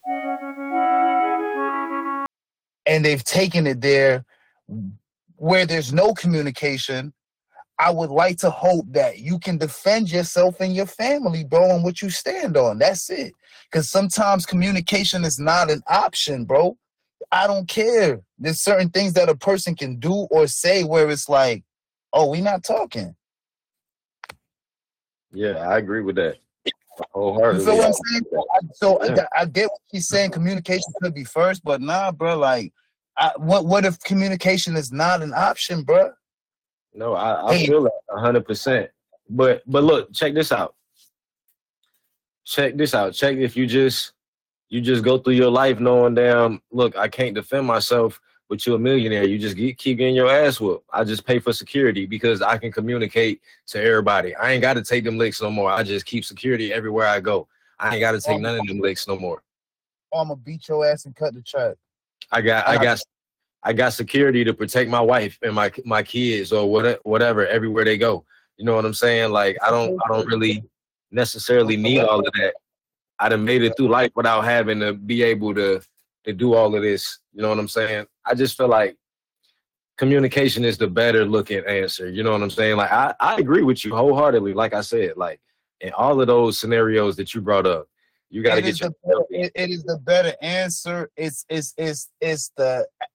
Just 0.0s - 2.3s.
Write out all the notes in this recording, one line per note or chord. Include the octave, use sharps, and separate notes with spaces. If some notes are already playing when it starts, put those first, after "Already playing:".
C#4 D#5 F#5
C#4
C#4
C#4
E4 D#5 F#5
C#4
E4
G#4
G#4
C#4
E4
C#4
C#4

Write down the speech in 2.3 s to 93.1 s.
and they've taken it there where there's no communication, I would like to hope that you can defend yourself and your family, bro, on what you stand on. That's it. Because sometimes communication is not an option, bro. I don't care. There's certain things that a person can do or say where it's like, oh, we not talking. Yeah, I agree with that. You Wholeheartedly. feel what I'm saying? I, so Yeah. I, I get what she's saying. Communication could be first, but nah, bro. Like, I, what what if communication is not an option, bro? No, I, I Hey. feel that hundred percent. But but look, check this out. Check this out. Check if you just you just go through your life knowing damn, look, I can't defend myself, but you're a millionaire. You just get, keep getting your ass whooped. I just pay for security because I can communicate to everybody. I ain't gotta take them licks no more. I just keep security everywhere I go. I ain't gotta take none of them licks no more. I'm gonna beat your ass and cut the check. I got I got I got security to protect my wife and my my kids or whatever whatever everywhere they go. You know what I'm saying? Like I don't I don't really necessarily need all of that. I done made it through life without having to be able to to do all of this. You know what I'm saying? I just feel like communication is the better looking answer. You know what I'm saying? Like I, I agree with you wholeheartedly. Like I said, like in all of those scenarios that you brought up, you gotta get your better- it- it is the better answer. It's it's it's it's the